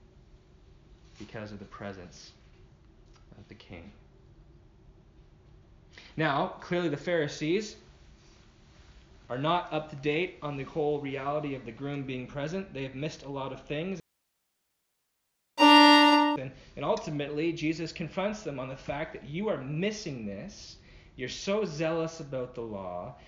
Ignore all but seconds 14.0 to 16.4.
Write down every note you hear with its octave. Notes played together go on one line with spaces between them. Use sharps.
D4 A#5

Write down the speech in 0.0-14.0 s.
because of the presence of the King. Now, clearly, the Pharisees are not up to date on the whole reality of the groom being present. They have missed a lot of things.